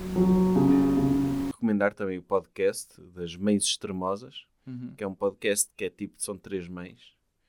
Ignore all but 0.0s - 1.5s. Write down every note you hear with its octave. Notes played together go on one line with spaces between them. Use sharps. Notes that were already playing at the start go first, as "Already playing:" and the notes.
Already playing: F#3
F#3
C#3
C#3